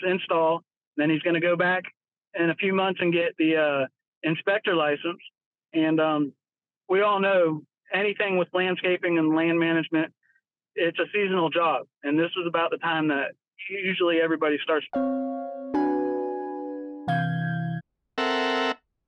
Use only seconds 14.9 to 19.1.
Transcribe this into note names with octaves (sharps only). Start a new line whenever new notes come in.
C4 C#5 F5
D4 F#4 B4 G#5
C3 E3 F5 G6 G#6
C4 A4 A#4 E5 F#5